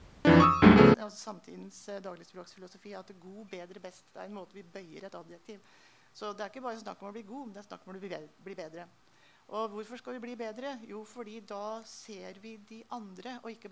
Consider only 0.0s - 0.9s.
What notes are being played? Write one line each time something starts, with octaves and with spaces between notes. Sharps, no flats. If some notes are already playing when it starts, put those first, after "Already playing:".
F2 E3 D4
C#6 D#6 E6
D2 G#2 D3 F#3 G3 A3
C#3 F3 A3 B3 G#4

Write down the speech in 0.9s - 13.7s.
altså samtidens eh, dagligspråksfilosofi. At god, bedre, best det er en måte vi bøyer et adjektiv. Så det er ikke bare snakk om å bli god, men det er snakk om å bli bedre. Og hvorfor skal vi bli bedre? Jo, fordi da ser vi de andre, og ikke